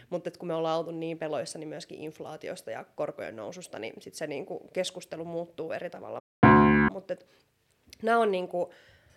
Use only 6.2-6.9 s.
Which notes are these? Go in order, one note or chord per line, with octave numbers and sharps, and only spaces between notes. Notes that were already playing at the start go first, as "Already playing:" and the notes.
D2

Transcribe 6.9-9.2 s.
Mutta että nämä on niin kuin,